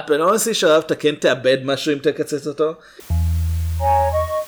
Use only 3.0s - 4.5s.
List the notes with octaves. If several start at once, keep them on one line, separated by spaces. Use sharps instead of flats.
E2
C#5 G#5 A#5
D#5 C#6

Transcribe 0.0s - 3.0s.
בנורסי שרב אתה כן תאבד משהו אם תקצץ אותו.